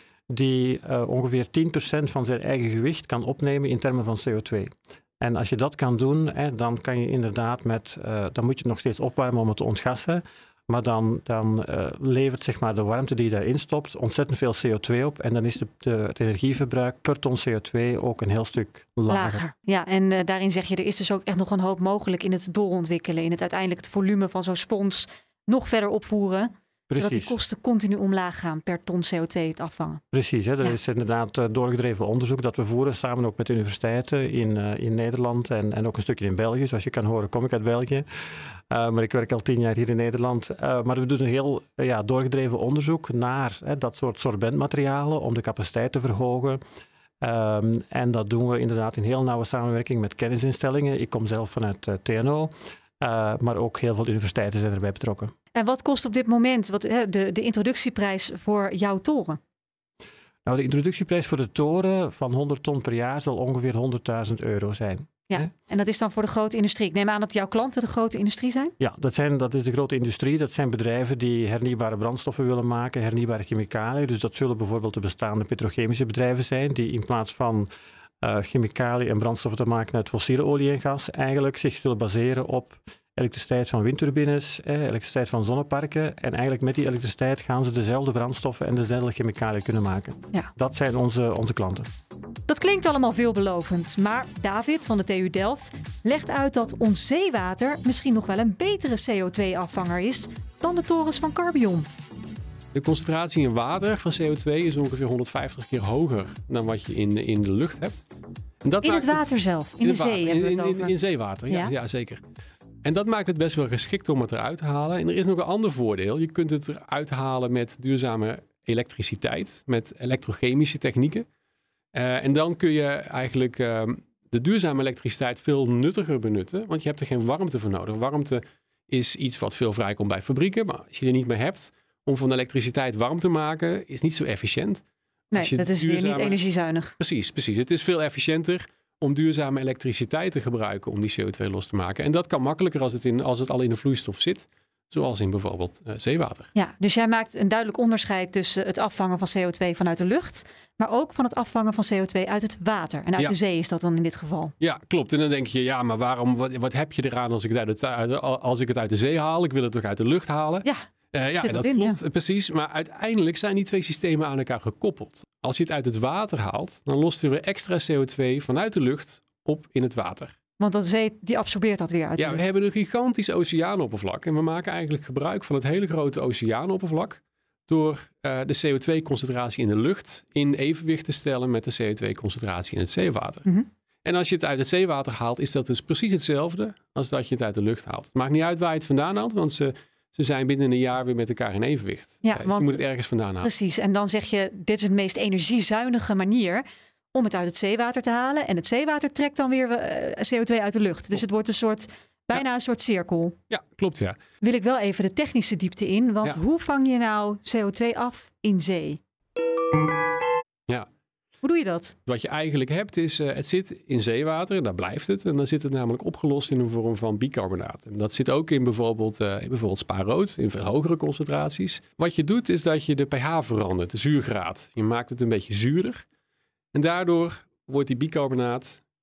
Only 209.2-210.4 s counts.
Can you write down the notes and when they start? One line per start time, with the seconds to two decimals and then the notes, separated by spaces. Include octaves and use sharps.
209.36 E4 B4
209.57 D6
209.73 D#3 D6
209.88 B4 G#5
210.21 B4 A5 C6